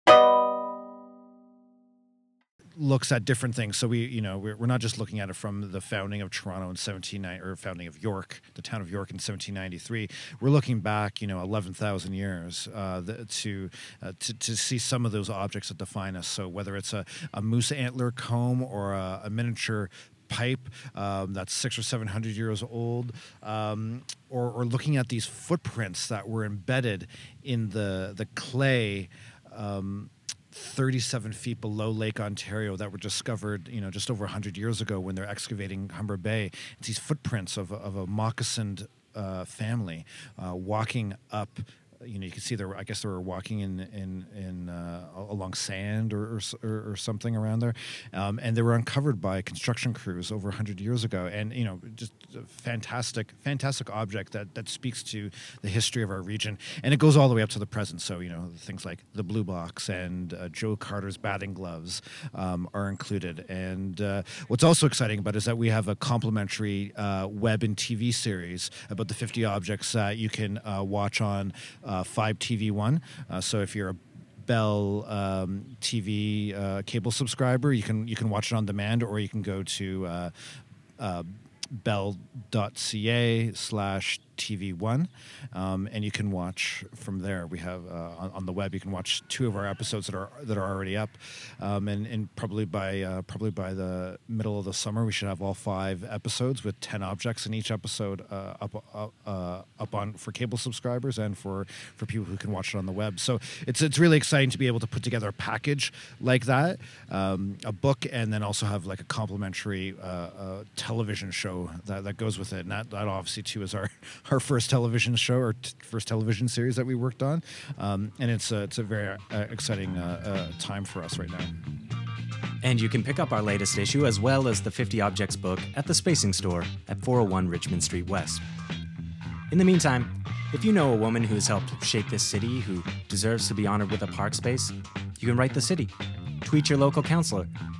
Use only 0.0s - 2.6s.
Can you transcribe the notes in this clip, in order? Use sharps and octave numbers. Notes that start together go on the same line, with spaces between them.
G3 B3 B4 D#5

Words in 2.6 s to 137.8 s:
looks at different things. So we, you know, we're, we're not just looking at it from the founding of Toronto in 1790 or founding of York, the town of York in 1793. We're looking back, you know, 11,000 years uh, the, to, uh, to to see some of those objects that define us. So whether it's a, a moose antler comb or a, a miniature pipe um, that's six or seven hundred years old, um, or, or, looking at these footprints that were embedded in the the clay. Um, 37 feet below Lake Ontario that were discovered, you know, just over 100 years ago when they're excavating Humber Bay. It's these footprints of, of a moccasined uh, family uh, walking up you know, you can see there. I guess they were walking in in in uh, along sand or, or, or something around there, um, and they were uncovered by construction crews over hundred years ago. And you know, just a fantastic, fantastic object that that speaks to the history of our region, and it goes all the way up to the present. So you know, things like the blue box and uh, Joe Carter's batting gloves um, are included. And uh, what's also exciting about it is that we have a complimentary uh, web and TV series about the 50 objects that you can uh, watch on uh, Fibe TV One. Uh, so if you're a Bell um, TV uh, cable subscriber, you can you can watch it on demand, or you can go to uh, uh, bell.ca slash TV1, um, and you can watch from there. We have uh, on, on, the web. You can watch two of our episodes that are that are already up, um, and, and probably by uh, probably by the middle of the summer, we should have all five episodes with ten objects in each episode uh, up uh, uh, up on for cable subscribers and for for people who can watch it on the web. So it's it's really exciting to be able to put together a package like that, um, a book, and then also have like a complimentary uh, television show that, that goes with it. And that, that obviously too is our our first television show or t- first television series that we worked on, um, and it's a, it's a very uh, exciting uh, uh, time for us right now. And you can pick up our latest issue as well as the 50 Objects book at the Spacing Store at 401 Richmond Street West. In the meantime, if you know a woman who has helped shape this city who deserves to be honored with a park space, you can write the city. Tweet your local councilor.